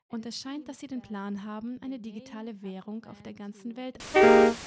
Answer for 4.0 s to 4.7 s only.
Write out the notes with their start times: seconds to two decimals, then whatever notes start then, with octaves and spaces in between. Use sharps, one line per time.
4.12 D#4
4.15 G4
4.18 G#4
4.21 A#3